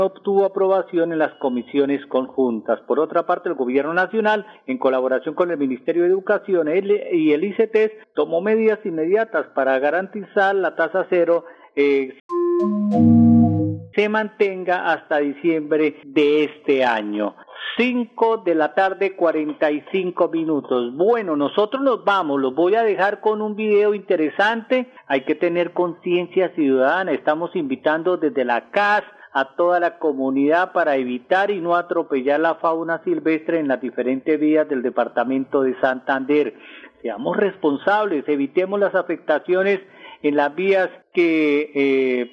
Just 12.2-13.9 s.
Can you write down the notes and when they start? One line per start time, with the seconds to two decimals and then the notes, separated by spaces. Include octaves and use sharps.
12.30 F4
12.61 G#3
12.93 G#2 E3 A#3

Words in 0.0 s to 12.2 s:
obtuvo aprobación en las comisiones conjuntas. Por otra parte, el Gobierno Nacional, en colaboración con el Ministerio de Educación y el ICT, tomó medidas inmediatas para garantizar la tasa cero eh,